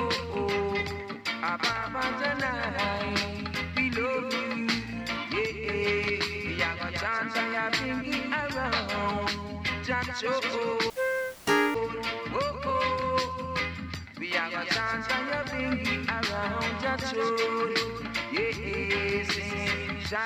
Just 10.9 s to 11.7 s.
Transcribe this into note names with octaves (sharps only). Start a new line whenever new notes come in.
C5
D4 G#4 A#4